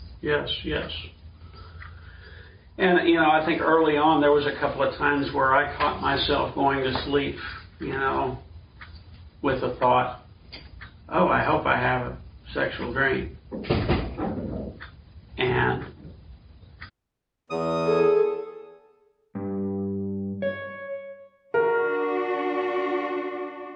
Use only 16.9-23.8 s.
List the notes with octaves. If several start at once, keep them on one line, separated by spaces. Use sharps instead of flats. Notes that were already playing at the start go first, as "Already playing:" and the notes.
E2 D#6
G#4 A4
G2
C#5
D4 F#4 A#4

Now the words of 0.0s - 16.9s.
Yes, yes. And, you know, I think early on there was a couple of times where I caught myself going to sleep, you know, with the thought, oh, I hope I have a sexual dream. And,